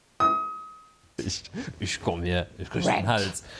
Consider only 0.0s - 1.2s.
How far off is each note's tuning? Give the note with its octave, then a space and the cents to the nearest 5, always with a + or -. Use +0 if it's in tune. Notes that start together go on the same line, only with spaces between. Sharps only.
D#6 +30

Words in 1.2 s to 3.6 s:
Ich, ich komme hier, ich kriege den. Hals.